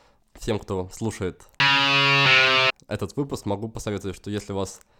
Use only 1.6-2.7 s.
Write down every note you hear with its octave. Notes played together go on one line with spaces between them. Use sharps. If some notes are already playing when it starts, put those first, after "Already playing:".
Already playing: C#3
C3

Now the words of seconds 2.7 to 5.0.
этот выпуск, могу посоветовать, что если у вас